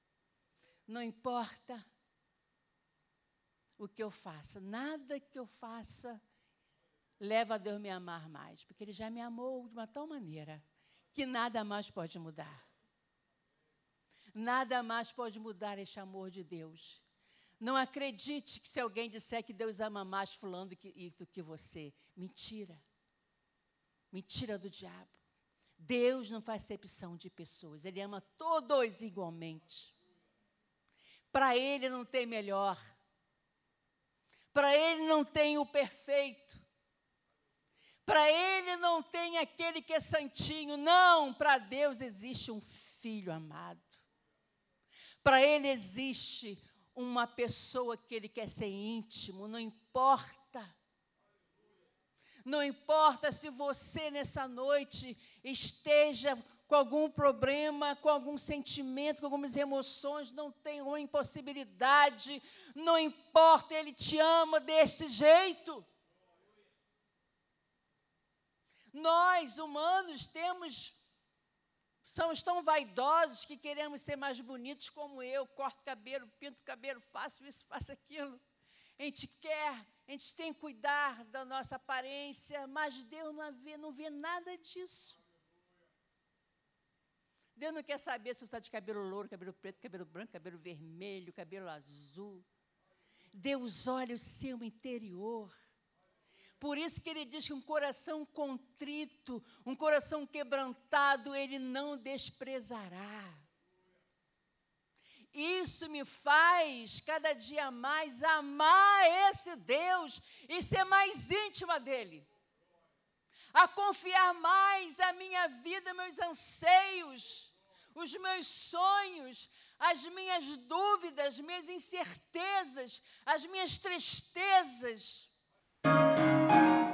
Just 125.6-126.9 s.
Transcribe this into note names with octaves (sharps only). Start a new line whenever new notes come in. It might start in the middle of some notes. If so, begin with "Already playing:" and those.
D#3 A#3 C#4 D#5
F#2 C#3 G#3 D#4
F#2 F#3 A#3 D#4 G#5
A#5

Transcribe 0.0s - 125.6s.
Não importa o que eu faça, nada que eu faça leva a Deus me amar mais, porque Ele já me amou de uma tal maneira que nada mais pode mudar. Nada mais pode mudar este amor de Deus. Não acredite que se alguém disser que Deus ama mais fulano do que, você. Mentira. Mentira do diabo. Deus não faz acepção de pessoas. Ele ama todos igualmente. Para Ele não tem melhor. Para Ele não tem o perfeito. Para Ele não tem aquele que é santinho. Não, para Deus existe um filho amado. Para ele existe uma pessoa que ele quer ser íntimo, não importa. Não importa se você nessa noite esteja com algum problema, com algum sentimento, com algumas emoções, não tem uma impossibilidade, não importa, ele te ama desse jeito. Nós, humanos, temos Somos tão vaidosos que queremos ser mais bonitos como eu, corto cabelo, pinto cabelo, faço isso, faço aquilo. A gente quer, a gente tem que cuidar da nossa aparência, mas Deus não vê, não vê nada disso. Deus não quer saber se você está de cabelo louro, cabelo preto, cabelo branco, cabelo vermelho, cabelo azul. Deus olha o seu interior. Por isso que ele diz que um coração contrito, um coração quebrantado, ele não desprezará. Isso me faz cada dia mais amar esse Deus e ser mais íntima dele. A confiar mais a minha vida, meus anseios, os meus sonhos, as minhas dúvidas, minhas incertezas, as minhas tristezas